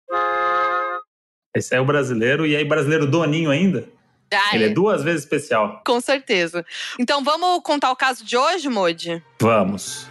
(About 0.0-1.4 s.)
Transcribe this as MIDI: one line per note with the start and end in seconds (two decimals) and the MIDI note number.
0.09 0.95 65
0.09 0.95 68
0.09 0.95 72
0.09 0.95 87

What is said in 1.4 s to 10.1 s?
Esse é o brasileiro, e aí brasileiro doninho ainda. Ah, Ele é duas vezes especial. Com certeza. Então vamos contar o caso de hoje, Moody? Vamos.